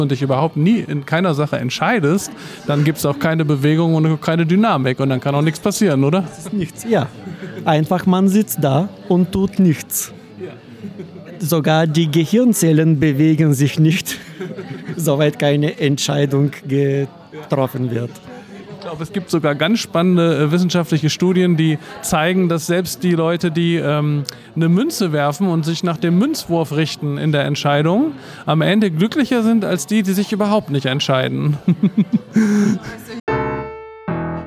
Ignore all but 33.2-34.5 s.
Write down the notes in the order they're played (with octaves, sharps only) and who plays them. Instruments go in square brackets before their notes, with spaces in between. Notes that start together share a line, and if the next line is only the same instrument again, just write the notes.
[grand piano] C#2 B2 A4
E1 E2 B2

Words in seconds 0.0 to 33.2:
und dich überhaupt nie in keiner Sache entscheidest, dann gibt es auch keine Bewegung und keine Dynamik und dann kann auch nichts passieren, oder? Das ist nichts, ja. Einfach man sitzt da und tut nichts. Sogar die Gehirnzellen bewegen sich nicht, soweit keine Entscheidung getroffen wird. Ich glaube, es gibt sogar ganz spannende äh, wissenschaftliche Studien, die zeigen, dass selbst die Leute, die ähm, eine Münze werfen und sich nach dem Münzwurf richten in der Entscheidung, am Ende glücklicher sind als die, die sich überhaupt nicht entscheiden. Also